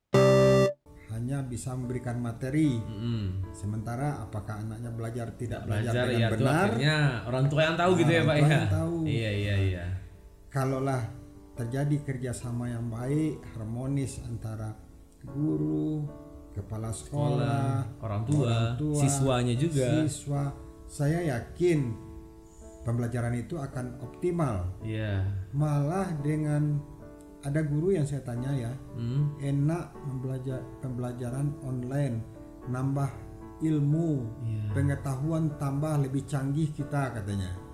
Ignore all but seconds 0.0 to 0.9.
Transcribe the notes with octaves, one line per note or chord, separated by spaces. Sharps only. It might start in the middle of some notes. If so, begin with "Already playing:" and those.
C2 G4 D5